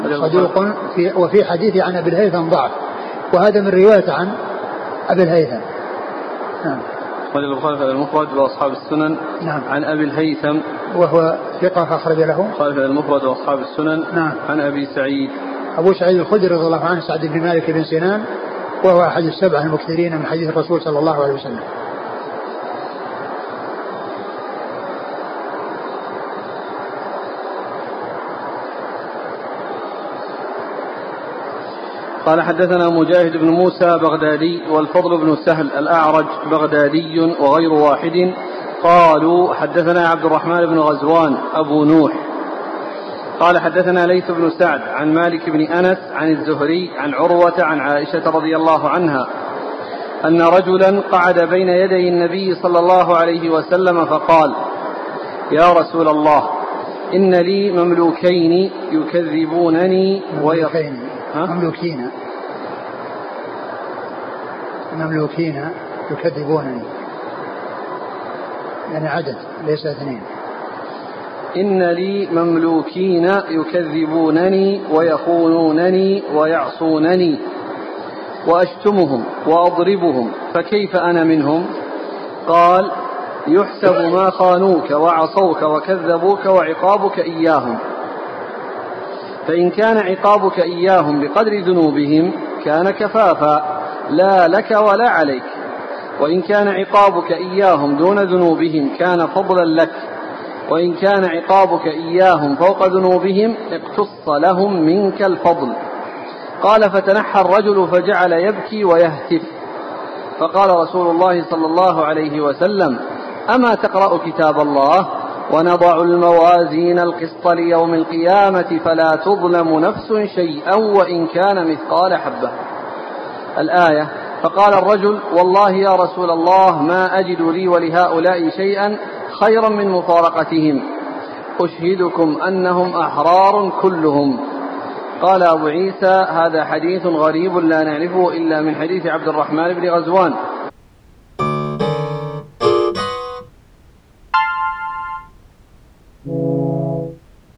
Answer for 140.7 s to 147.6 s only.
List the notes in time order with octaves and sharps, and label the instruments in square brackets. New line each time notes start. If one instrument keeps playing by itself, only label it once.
[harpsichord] D2 D6
D3 D#3 C#4
A#3 D4 F4 G#4 A4
B4 C#5 D#5 F#5 C6
[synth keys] A5 C6 F6
[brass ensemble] C#3 E3